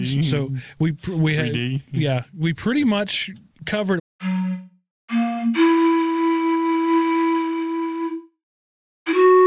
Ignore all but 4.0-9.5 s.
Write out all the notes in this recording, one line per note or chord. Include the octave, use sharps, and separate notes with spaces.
F#3
A#3
E4
E4
F#4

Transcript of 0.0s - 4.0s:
boobs. So we we had 3D. yeah we pretty much covered.